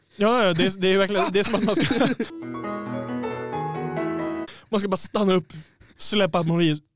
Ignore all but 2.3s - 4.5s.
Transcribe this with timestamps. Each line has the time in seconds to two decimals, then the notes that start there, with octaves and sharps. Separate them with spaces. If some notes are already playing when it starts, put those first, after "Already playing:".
Already playing: E4
2.42 B2
2.54 C#6
2.64 G#3 D#5 D#6
2.86 B2
2.93 C#5 C#6
3.08 B3
3.23 A4 A5
3.30 B2
3.52 D#3 G#4 G#5
3.74 E2 F#4 F#5
3.96 A3 E4 E5
4.18 D#4 E4 D#5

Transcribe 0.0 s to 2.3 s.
Ja, ja det, är- det är verkligen, det är som att man ska,